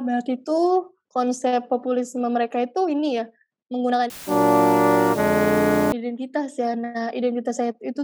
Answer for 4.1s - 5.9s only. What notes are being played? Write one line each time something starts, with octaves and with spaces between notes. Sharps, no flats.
A#2 F#3 A#3 D4
F2 D3 G#3 D4